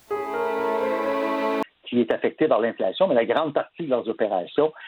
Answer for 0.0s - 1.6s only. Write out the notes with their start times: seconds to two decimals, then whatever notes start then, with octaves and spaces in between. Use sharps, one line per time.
0.10 A3 C#4 E4 G#4
0.34 A#4
0.57 A#4
0.81 C5
1.04 C#5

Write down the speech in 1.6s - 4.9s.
qui est affecté par l'inflation, mais la grande partie de leurs opérations,